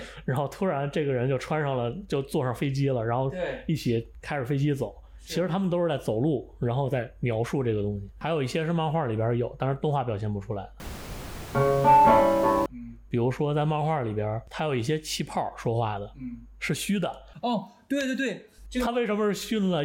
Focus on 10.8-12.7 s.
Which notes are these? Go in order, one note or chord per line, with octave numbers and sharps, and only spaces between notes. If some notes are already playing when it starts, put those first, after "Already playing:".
C#3
D4
G3 C#4 E4
G2